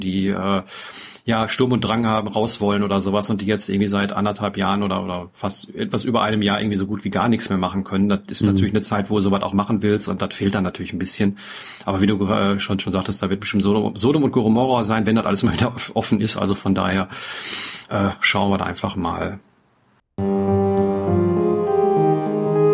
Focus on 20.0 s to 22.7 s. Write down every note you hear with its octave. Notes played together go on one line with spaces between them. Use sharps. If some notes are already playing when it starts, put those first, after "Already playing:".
G2
G3
G2
F3
G#3
G4
D#3
G#3
G#4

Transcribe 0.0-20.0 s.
die äh, ja Sturm und Drang haben, raus wollen oder sowas und die jetzt irgendwie seit anderthalb Jahren oder, oder fast etwas über einem Jahr irgendwie so gut wie gar nichts mehr machen können. Das ist mhm. natürlich eine Zeit, wo du sowas auch machen willst und das fehlt dann natürlich ein bisschen. Aber wie du äh, schon, schon sagtest, da wird bestimmt Sodom, Sodom und Gomorra sein, wenn das alles mal wieder offen ist. Also von daher äh, schauen wir da einfach mal.